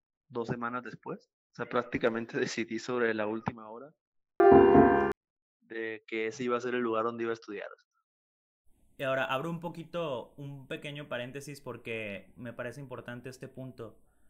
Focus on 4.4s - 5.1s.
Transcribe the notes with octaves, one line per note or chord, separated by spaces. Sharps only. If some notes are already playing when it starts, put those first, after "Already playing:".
Already playing: F4 G4
C#2
C#2